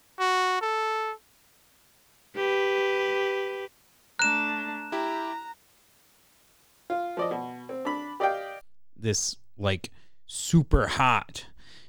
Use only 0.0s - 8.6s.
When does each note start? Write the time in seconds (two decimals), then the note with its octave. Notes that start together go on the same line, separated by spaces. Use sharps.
0.19 F#4
0.61 A4
2.36 G4 B4
4.19 A3 D4 A#5 F#6 E7
4.92 E4 G4 A#5
6.90 F4
7.17 F3 D5 D#5
7.31 B2
7.69 C4
7.85 D4 B5
8.20 G4 D5 D#5 F5 G5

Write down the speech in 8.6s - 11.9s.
this like super hot